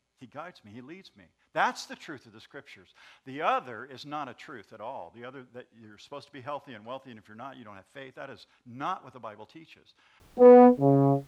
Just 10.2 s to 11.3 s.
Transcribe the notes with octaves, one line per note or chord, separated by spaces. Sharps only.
B3
C#3